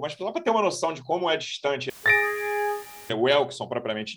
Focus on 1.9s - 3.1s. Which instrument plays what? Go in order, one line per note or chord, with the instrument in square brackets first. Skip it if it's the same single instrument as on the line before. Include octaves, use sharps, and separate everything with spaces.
[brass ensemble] G#4 [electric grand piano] A6 A#6 D7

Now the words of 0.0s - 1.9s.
mas só para ter uma noção de como é distante